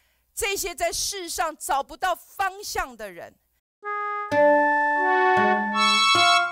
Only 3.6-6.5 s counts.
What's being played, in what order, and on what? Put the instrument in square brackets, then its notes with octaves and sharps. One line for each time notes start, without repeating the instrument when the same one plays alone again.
[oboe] G#4
[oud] D4 [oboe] A5
[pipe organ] F#4
[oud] G#3
[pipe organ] C#6 E6
[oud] F4 [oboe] F5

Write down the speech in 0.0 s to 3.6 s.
这些在世上找不到方向的人，